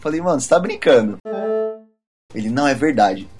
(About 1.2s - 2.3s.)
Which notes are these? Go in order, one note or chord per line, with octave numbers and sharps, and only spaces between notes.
A3
G3
A3